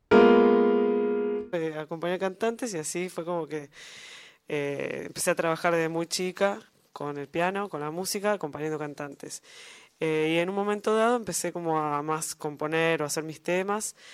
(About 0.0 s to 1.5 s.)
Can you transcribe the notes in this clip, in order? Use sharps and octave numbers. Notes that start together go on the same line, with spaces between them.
G#3 A#3 B3 F4 A#4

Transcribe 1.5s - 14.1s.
eh, a acompañar cantantes y así fue como que eh, empecé a trabajar desde muy chica con el piano, con la música, acompañando cantantes. Eh, y en un momento dado empecé como a más componer o hacer mis temas.